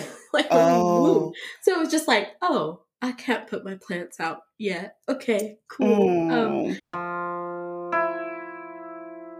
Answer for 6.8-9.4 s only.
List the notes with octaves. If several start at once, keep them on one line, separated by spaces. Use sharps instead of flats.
F3
E4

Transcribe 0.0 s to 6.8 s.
like Oh. moved so it was just like oh i can't put my plants out yet okay cool um, Oh.